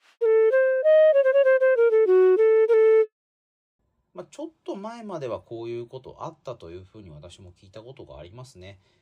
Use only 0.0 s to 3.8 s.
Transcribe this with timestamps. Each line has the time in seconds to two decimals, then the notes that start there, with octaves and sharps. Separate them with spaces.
0.21 A#4
0.25 A4
0.52 C5
0.84 D#5
1.14 C#5
1.24 C5
1.33 C#5
1.44 C5
1.60 C5
1.77 A#4
1.91 A4
2.07 F#4
2.38 A4
2.68 A#4
2.73 A4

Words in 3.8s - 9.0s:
まあちょっと前まではこういうことあったというふうに私も聞いたことがありますね。